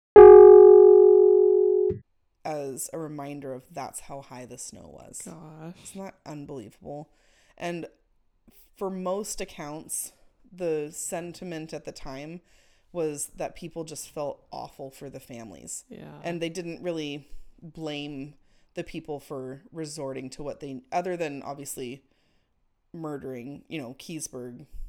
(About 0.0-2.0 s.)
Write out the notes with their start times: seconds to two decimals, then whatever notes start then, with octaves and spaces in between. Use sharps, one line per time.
0.16 F#4 G#4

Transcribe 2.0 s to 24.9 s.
as a reminder of that's how high the snow was. Gosh. Isn't unbelievable? And for most accounts, the sentiment at the time was that people just felt awful for the families. Yeah. And they didn't really blame the people for resorting to what they, other than obviously murdering, you know, Keseberg,